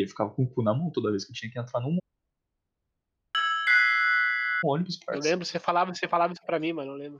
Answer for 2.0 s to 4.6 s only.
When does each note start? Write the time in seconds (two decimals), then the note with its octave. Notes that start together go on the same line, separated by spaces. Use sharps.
3.35 E6 G#6 F#7
3.67 F#6 B6 C7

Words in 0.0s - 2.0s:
Eu ficava com o cu na mão toda vez que eu tinha que entrar num